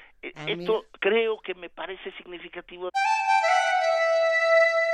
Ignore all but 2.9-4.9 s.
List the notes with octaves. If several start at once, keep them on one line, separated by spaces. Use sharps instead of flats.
G5
A5
G5
E5
F#5
E5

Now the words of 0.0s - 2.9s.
eh, esto creo que me parece significativo